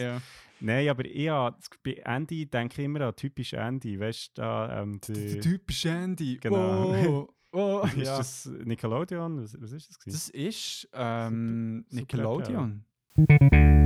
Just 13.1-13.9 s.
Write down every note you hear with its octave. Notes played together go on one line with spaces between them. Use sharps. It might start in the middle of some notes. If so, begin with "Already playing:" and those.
D#3
D3
C#3
D2 D3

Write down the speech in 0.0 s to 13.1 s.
Ja. Nein, aber ich, hab- bei Andy denke ich immer an typisch Andy. Weißt du, da. Ähm, Der die, Typ ist Andy. Genau. Oh, oh, ist ja. das Nickelodeon? Was, was ist das? gewesen? Das ist ähm, Super- Nickelodeon.